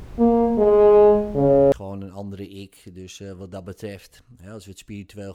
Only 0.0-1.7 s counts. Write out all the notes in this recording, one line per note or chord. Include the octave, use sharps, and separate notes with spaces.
A#3
G#3
C#3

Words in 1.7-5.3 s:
gewoon een andere ik. Dus wat dat betreft, hè, als we het spiritueel